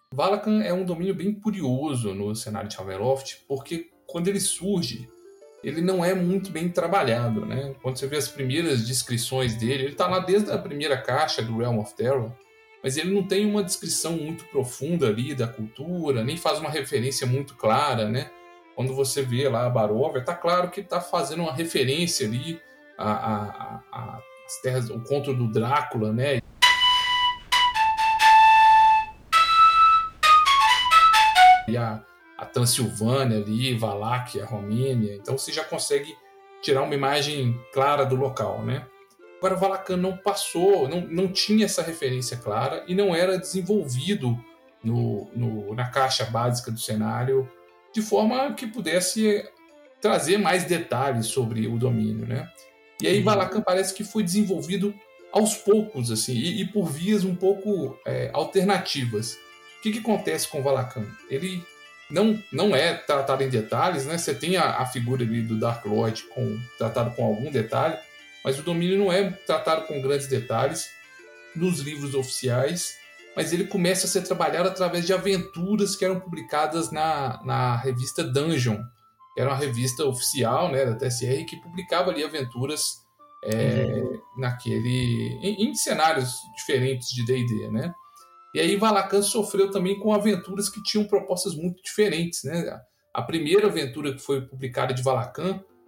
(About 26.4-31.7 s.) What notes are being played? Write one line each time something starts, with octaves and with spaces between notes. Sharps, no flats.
B5
B5
A5
A5
A5
E6
D#6
C#6
A5
B5
E6
A5
F#5